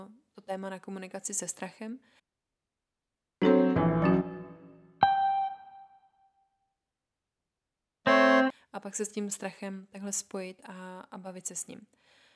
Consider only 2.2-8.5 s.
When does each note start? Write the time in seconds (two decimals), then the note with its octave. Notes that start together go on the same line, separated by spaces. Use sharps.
3.42 F#3 C4 D4 A4 C#5
3.76 A#1 E3
4.02 F#3 C#4 F#4
5.03 G5
8.07 A3 C4 C#5 C6